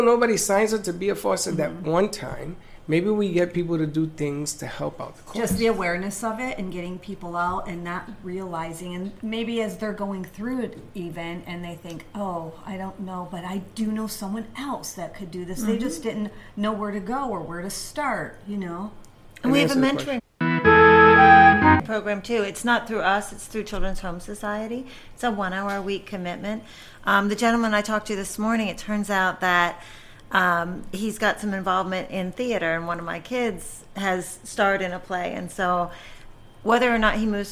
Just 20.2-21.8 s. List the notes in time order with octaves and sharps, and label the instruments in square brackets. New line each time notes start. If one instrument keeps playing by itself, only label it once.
[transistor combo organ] E3 B3
[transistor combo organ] E2 G#3 G#4 [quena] A4
[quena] G5
[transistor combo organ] F#2 C4 [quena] D#4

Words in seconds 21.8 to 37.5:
question. program too. It's not through us, it's through Children's Home Society. It's a one hour a week commitment. Um, the gentleman I talked to this morning, it turns out that um, he's got some involvement in theater, and one of my kids has starred in a play. And so, whether or not he moves